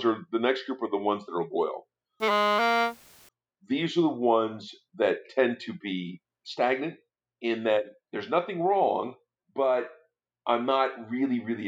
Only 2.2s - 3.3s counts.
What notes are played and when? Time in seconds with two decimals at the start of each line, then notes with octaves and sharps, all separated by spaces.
2.22 A3
2.29 G#3
2.59 A#3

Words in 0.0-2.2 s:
are the next group are the ones that are loyal.